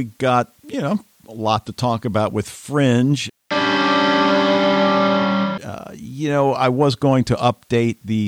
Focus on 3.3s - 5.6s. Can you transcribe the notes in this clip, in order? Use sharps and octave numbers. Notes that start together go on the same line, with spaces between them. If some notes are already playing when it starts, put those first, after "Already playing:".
G3 C#4 D4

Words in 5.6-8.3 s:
Uh, you know, I was going to update the